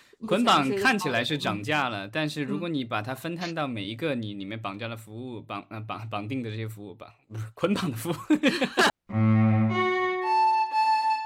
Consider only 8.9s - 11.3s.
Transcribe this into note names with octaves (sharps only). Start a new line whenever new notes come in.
A2
F#4
A5
A5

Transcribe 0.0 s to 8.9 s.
捆绑看起来来是涨嗯价了，但是如果你把它分摊到每一个你里面绑架的服务绑呃绑绑定的这些服务绑不是 捆绑的服务，